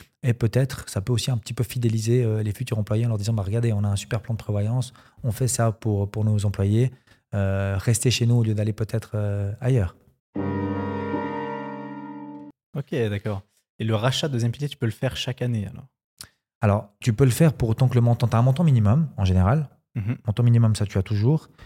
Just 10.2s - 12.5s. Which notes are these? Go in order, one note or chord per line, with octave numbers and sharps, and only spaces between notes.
G2 C#3 G#3 A#4
D4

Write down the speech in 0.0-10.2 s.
Et peut-être, ça peut aussi un petit peu fidéliser les futurs employés en leur disant, bah, regardez, on a un super plan de prévoyance, on fait ça pour, pour nos employés, euh, restez chez nous au lieu d'aller peut-être euh, ailleurs.